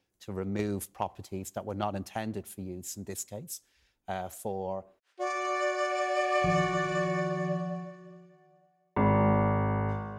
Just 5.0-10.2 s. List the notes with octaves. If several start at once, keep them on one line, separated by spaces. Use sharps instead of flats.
F#4 D5
D#3 F3
G#1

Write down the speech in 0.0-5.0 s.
to remove properties that were not intended for use, in this case, uh, for